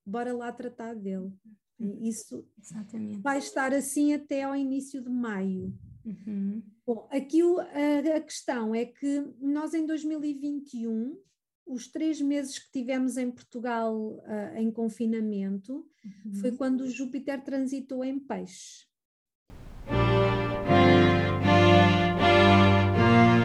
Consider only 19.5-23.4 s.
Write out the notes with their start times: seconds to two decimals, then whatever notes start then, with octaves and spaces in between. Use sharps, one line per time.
19.89 A#1 A#2 G3 D4
20.65 G2 D3 F3 C4 F4
21.41 G2 F3 D4 F4
22.18 G2 G3 D4 F4
22.95 A#2 F3 A#3 F4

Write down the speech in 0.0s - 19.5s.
bora lá tratar dele. Uhum. Isso Exatamente. vai estar assim até ao início de maio. Uhum. Bom, aqui o, a, a, questão é que nós em 2021, os três meses que tivemos em Portugal uh, em confinamento, uhum. foi quando o Júpiter transitou em peixe.